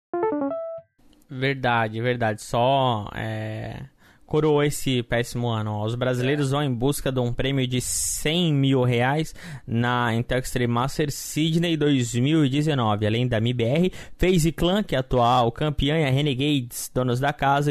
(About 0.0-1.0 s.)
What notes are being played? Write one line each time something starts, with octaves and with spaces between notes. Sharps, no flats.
F4
A4
D4
C#4
E5